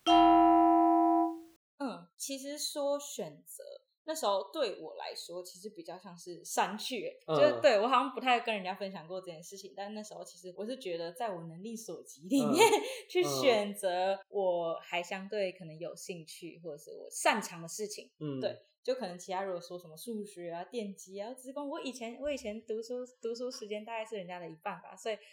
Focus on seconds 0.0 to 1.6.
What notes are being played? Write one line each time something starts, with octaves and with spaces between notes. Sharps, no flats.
E4 F5 G5 B5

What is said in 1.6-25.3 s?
嗯，其实说选择。那时候对我来说，其实比较像是删去，嗯就是对我好像不太跟人家分享过这件事情。但那时候其实我是觉得，在我能力所及里面、去嗯选择我还相对可能有兴趣或者是我擅长的事情。嗯，对就可能其他如果说什么数学啊、电机啊、职工，我以前我以前读书读书时间大概是人家的一半吧，所以